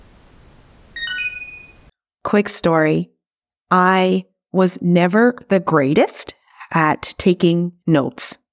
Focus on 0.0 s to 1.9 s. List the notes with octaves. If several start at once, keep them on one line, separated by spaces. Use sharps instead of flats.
A#6
F#6
D#7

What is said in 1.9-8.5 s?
Quick story. I was never the greatest at taking notes.